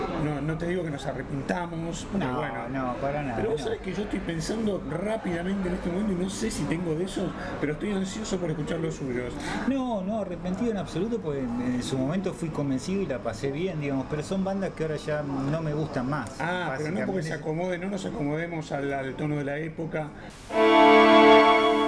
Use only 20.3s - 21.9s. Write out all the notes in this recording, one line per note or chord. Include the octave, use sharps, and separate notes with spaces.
A3 D4 E4 F5 C#6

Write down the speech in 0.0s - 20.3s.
No, no te digo que nos arrepintamos, No, bueno, no, para nada. Pero vos no. sabés que yo estoy pensando rápidamente en este momento y no sé si tengo de esos, pero estoy ansioso por escuchar los suyos. No, no, arrepentido en absoluto, porque en, su momento fui convencido y la pasé bien, digamos, pero son bandas que ahora ya no me gustan más. Ah, pero no porque se acomode, no nos acomodemos al, al tono de la época